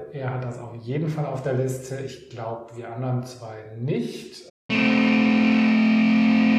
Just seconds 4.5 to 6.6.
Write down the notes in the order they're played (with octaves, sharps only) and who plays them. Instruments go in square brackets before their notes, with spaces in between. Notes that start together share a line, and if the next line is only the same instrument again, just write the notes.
[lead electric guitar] A3 C4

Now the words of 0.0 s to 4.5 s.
Er hat das auf jeden Fall auf der Liste. Ich glaube, wir anderen zwei nicht.